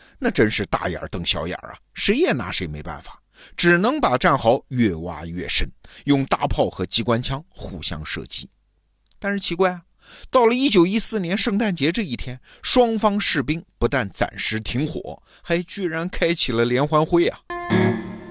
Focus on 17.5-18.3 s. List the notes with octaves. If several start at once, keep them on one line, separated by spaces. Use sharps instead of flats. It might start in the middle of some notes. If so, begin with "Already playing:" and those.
Already playing: F4
A2 F#3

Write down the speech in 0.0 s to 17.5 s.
那真是大眼瞪小眼啊，谁也拿谁没办法。只能把战壕越挖越深，用大炮和机关枪互相射击。但是奇怪啊，到了一九一四年圣诞节这一天，双方士兵不但暂时停火，还居然开启了联欢会啊！